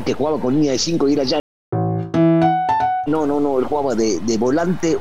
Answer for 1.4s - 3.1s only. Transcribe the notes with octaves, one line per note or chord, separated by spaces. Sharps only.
A1
E3
F#5
A5
F#5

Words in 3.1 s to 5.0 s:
no, no, no, él jugaba de, volante